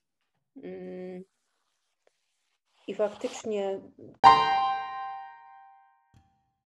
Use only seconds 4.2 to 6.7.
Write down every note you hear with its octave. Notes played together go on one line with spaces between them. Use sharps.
G5 A#5 C6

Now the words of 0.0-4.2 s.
Mm. I faktycznie